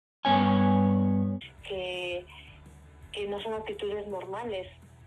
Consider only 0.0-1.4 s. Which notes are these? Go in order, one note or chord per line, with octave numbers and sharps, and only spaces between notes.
G2 B3 C#5 G#5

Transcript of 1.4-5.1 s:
que, que no son actitudes normales